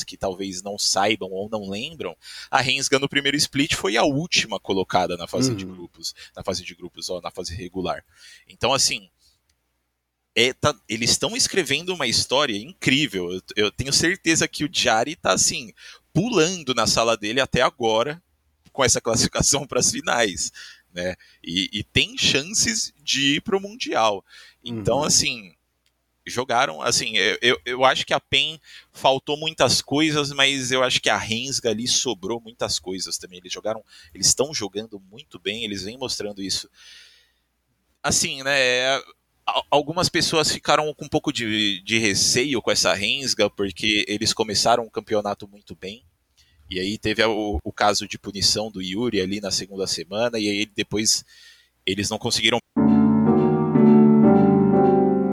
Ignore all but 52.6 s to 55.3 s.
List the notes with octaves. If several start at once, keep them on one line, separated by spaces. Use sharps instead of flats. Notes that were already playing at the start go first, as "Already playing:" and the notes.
F#2 D3 A3
D#3 F#3 A#3
D3 F#3 A3
F#2 D3 G3
G3 C4 F#4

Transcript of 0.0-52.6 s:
que talvez não saibam ou não lembram, a Rensga no primeiro split foi a última colocada na fase uhum. de grupos, na fase de grupos, ó, na fase regular. Então, assim, é, tá, eles estão escrevendo uma história incrível. Eu, eu, tenho certeza que o Jari tá assim, pulando na sala dele até agora com essa classificação para as finais né? E, e tem chances de ir para o Mundial. Então, uhum. assim, jogaram, assim, eu, eu acho que a PEN faltou muitas coisas, mas eu acho que a Rensga ali sobrou muitas coisas também. Eles jogaram, eles estão jogando muito bem, eles vêm mostrando isso. Assim, né, algumas pessoas ficaram com um pouco de, de receio com essa Rensga, porque eles começaram o campeonato muito bem, e aí teve o, o, caso de punição do Yuri ali na segunda semana, e aí depois eles não conseguiram